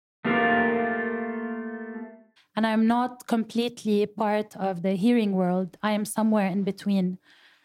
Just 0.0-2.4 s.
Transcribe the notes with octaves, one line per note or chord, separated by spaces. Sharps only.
A3 A#3 F4 G4 A#4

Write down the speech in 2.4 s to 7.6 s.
and I'm not completely part of the hearing world. I am somewhere in between,